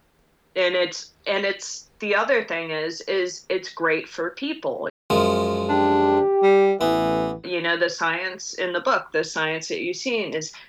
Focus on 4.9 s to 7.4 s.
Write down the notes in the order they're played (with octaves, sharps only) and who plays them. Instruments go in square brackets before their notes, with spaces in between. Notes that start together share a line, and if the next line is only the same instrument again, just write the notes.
[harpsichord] F#2 F3 G#3
[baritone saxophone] D4 [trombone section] G4
[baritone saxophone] G3
[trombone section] A1 [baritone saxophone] E3 [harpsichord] B3